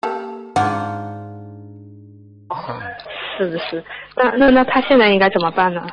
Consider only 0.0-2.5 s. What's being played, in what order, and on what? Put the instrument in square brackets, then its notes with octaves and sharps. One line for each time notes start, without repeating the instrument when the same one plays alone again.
[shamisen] A#3 G4 A4
[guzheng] G#2 D4 F4 [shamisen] F#5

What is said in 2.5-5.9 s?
嗯是的是，那那那他现在应该怎么办呢？